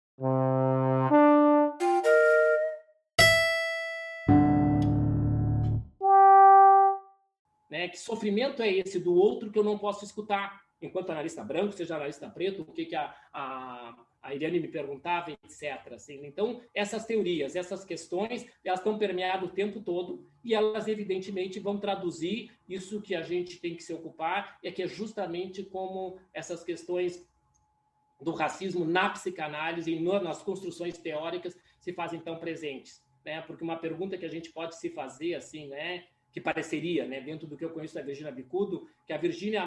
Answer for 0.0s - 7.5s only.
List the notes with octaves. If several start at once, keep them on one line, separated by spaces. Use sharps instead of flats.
C3
D4
F4 G5
A#4 D#5
E5
D1 D3 G3 C4
G4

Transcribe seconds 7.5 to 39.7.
Né? Que sofrimento é esse do outro que eu não posso escutar? Enquanto analista branco, seja analista preto, o que, que a, a a Iriane me perguntava, etc. Assim. Então, essas teorias, essas questões, elas estão permeadas o tempo todo e elas, evidentemente, vão traduzir isso que a gente tem que se ocupar, é que é justamente como essas questões do racismo na psicanálise e nas construções teóricas se fazem tão presentes. Né? Porque uma pergunta que a gente pode se fazer, assim, né? Que pareceria, né, dentro do que eu conheço da Virginia Bicudo, que a Virginia, à